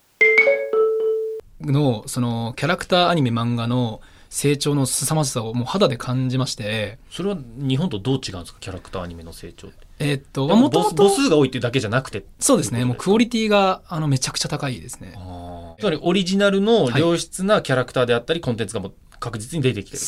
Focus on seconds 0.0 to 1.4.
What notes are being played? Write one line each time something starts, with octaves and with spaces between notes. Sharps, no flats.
A4 C7
C#7
C#5
A4
A4